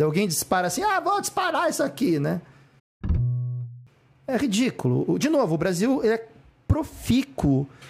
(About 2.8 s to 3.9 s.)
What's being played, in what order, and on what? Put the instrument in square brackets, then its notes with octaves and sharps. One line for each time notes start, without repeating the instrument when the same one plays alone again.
[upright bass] F#2
E2
B2